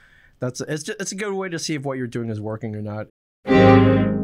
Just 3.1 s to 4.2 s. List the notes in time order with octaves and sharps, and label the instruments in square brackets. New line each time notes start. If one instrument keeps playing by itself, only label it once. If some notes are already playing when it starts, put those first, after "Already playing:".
[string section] G#1 F#2 D#3 G#3 C4 G4